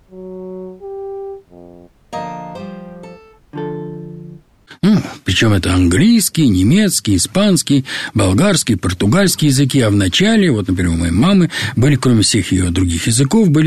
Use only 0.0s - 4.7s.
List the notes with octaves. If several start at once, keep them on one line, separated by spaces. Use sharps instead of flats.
F#3
G4
F2
D3 F3 A#3 D5 D#5
F3 G3 G4 C5
A4
D3 F3 A4